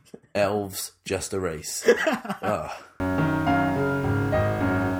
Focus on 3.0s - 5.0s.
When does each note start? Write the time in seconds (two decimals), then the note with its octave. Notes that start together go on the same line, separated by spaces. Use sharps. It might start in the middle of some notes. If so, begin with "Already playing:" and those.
Already playing: F#2
3.18 D#3
3.47 F#2 F5
3.76 C#3
4.04 G#1
4.32 G#1 D#5
4.60 F#2